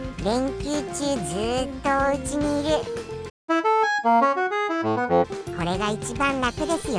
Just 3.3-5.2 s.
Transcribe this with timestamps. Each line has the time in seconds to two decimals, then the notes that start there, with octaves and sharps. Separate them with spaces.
3.50 E4
3.64 A4
3.83 G#5
4.05 A#3
4.22 C#4
4.36 F#4
4.51 G#4
4.69 E4
4.83 A2
4.96 B3
5.09 F2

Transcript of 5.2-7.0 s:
これが一番楽ですよ。